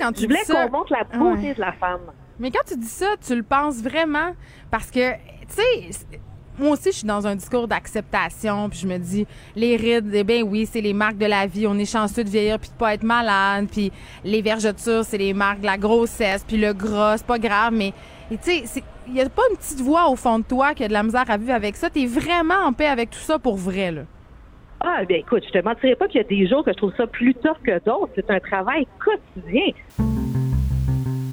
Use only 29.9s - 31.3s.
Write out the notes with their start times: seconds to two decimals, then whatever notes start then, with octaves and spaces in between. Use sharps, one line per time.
29.99 C2 A3
30.17 C3
30.35 C3
30.52 C2
30.71 C2
30.88 C3
31.06 C3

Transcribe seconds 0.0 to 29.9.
je voulais qu'on montre la beauté de la femme. Mais quand tu dis ça, tu le penses vraiment? Parce que, tu sais, moi aussi, je suis dans un discours d'acceptation, puis je me dis, les rides, eh bien oui, c'est les marques de la vie. On est chanceux de vieillir puis de pas être malade, puis les vergetures, c'est les marques de la grossesse, puis le gras, c'est pas grave, mais tu sais, il y a pas une petite voix au fond de toi qui a de la misère à vivre avec ça. T'es vraiment en paix avec tout ça pour vrai, là. Ah, bien écoute, je te mentirais pas qu'il y a des jours que je trouve ça plus tough que d'autres. C'est un travail quotidien